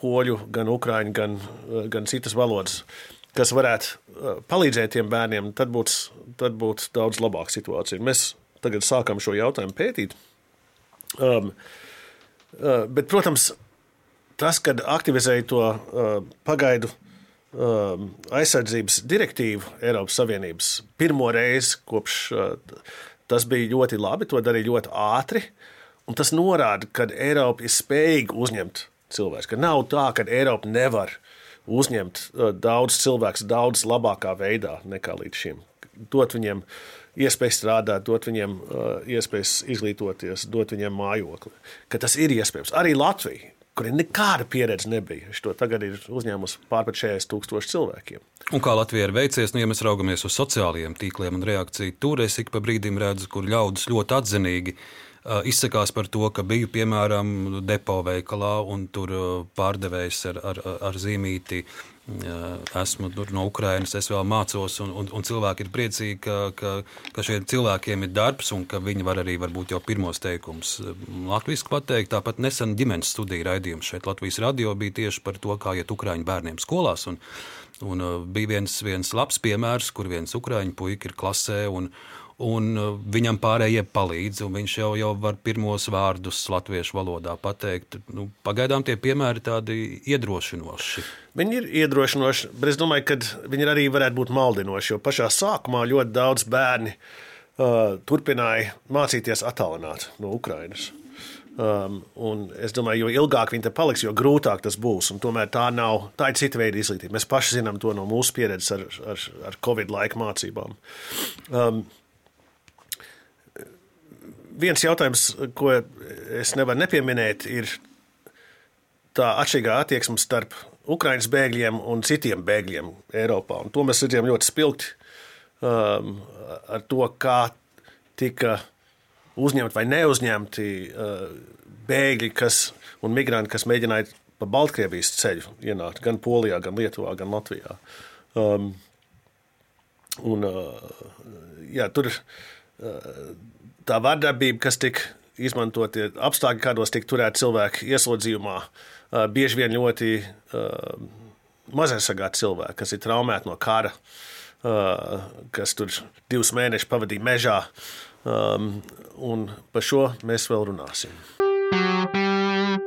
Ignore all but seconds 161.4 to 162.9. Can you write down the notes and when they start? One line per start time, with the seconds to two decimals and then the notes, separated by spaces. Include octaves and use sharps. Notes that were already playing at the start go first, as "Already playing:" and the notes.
Already playing: G4
161.72 F#3
162.15 G3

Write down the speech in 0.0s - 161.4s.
poļu, gan ukrāņu, gan, gan citas valodas, kas varētu palīdzēt tiem bērniem, tad būtu, būtu daudz labāka situācija. Mēs tagad sākam šo jautājumu pētīt. Um, uh, bet, protams, tas, kad aktivizēja to uh, pagaidu uh, aizsardzības direktīvu Eiropas Savienības pirmo reizi kopš uh, tas bija ļoti labi, to darīja ļoti ātri. Tas norāda, ka Eiropa ir spējīga uzņemt cilvēkus. Nav tā, ka Eiropa nevar uzņemt uh, daudz cilvēku daudz labākā veidā nekā līdz šim. Dot viņiem iespēju strādāt, dot viņiem uh, iespējas izglītoties, dot viņiem mājokli. Ka tas ir iespējams. Arī Latvija kuriem nekāda pieredze nebija. Šo tagad ir uzņēmusi pār 40 tūkstoši cilvēkiem. Un kā Latvijai ir veicies, nu, ja mēs raugamies uz sociālajiem tīkliem un reakciju, tur es ik pa brīdim redzu, kur ļaudis ļoti atzinīgi izsakās par to, ka biju piemēram depo veikalā un tur pārdevējs ar, ar, ar zīmīti. Esmu no Ukrainas, es vēl mācos, un, un, un cilvēki ir priecīgi, ka, ka, ka šiem cilvēkiem ir darbs un ka viņi var arī varbūt jau pirmos teikumus latviešu pateikt. Tāpat nesen ģimenes studiju raidījums šeit Latvijas radio bija tieši par to, kā iet Ukrāņu bērniem skolās. Un, un bija viens, viens labs piemērs, kur viens Ukrāņu puika ir klasē. Un, un uh, viņam pārējie palīdz, un viņš jau, jau var pirmos vārdus latviešu valodā pateikt. Nu, pagaidām tie piemēri tādi iedrošinoši. Viņi ir iedrošinoši, bet es domāju, ka viņi arī varētu būt maldinoši, jo pašā sākumā ļoti daudz bērni uh, turpināja mācīties attālināt no Ukrainas. Um, es domāju, jo ilgāk viņi te paliks, jo grūtāk tas būs. Tomēr tā nav tā ir cita veida izglītība. Mēs paši zinām to no mūsu pieredzes ar, ar, ar Covid laika mācībām. Um, viens jautājums, ko es nevaru nepieminēt, ir tā atšķirīgā attieksme starp Ukraiņas bēgļiem un citiem bēgļiem Eiropā. Un to mēs redzējām ļoti spilgti um, ar to, kā tika uzņemti vai neuzņemti uh, bēgļi kas, un migranti, kas mēģināja pa Baltkrievijas ceļu ienākt gan Polijā, gan Lietuvā, gan Latvijā. Um, un, uh, jā, tur uh, tā vardarbība, kas tika izmantotie apstākļi, kādos tika turēti cilvēki ieslodzījumā, bieži vien ļoti mazaisargāti cilvēki, kas ir traumēti no kara, kas tur divus mēnešus pavadīja mežā. Un par šo mēs vēl runāsim.